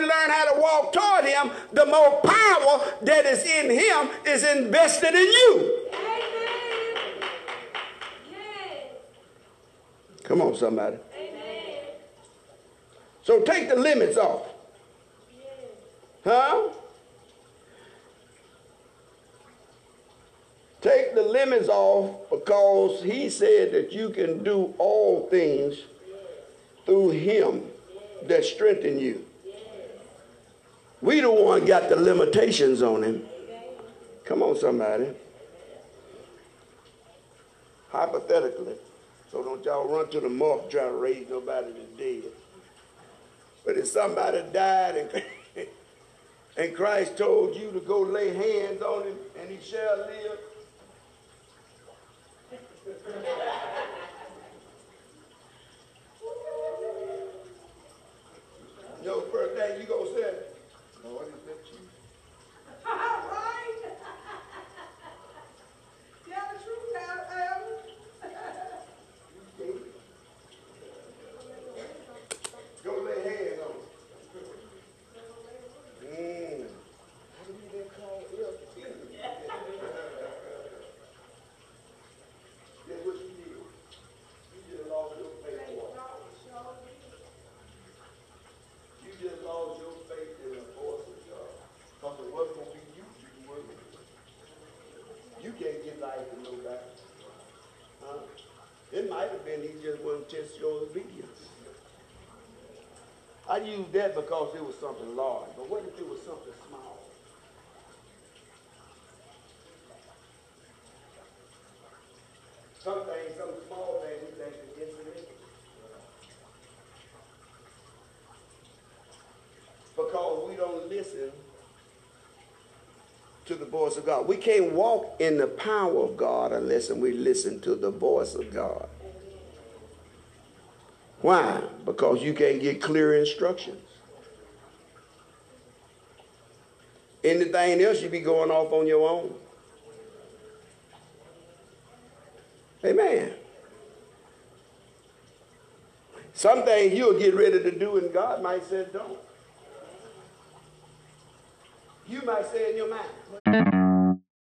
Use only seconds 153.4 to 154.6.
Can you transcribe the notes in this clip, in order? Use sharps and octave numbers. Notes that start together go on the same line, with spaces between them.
G#2
A3
F2
G2
F#2